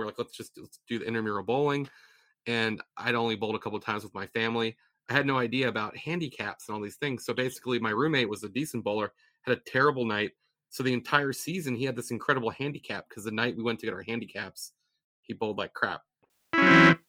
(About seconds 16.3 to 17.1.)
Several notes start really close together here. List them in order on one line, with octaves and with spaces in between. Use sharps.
E4 C#4 F#3 C4 E3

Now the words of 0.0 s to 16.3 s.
We're like, let's just let's do the intramural bowling, and I'd only bowled a couple of times with my family. I had no idea about handicaps and all these things. So basically, my roommate was a decent bowler, had a terrible night. So the entire season, he had this incredible handicap because the night we went to get our handicaps, he bowled like crap.